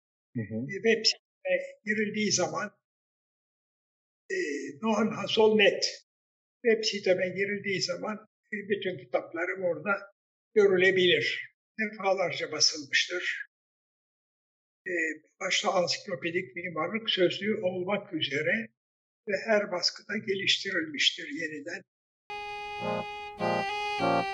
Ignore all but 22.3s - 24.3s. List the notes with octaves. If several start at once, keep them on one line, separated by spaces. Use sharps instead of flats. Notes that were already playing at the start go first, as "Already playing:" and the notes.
Already playing: G#4
A#2 F3 G#3
A#2 F3 G#3 G4
G#4
A#2 F3 A#3 C#4 G4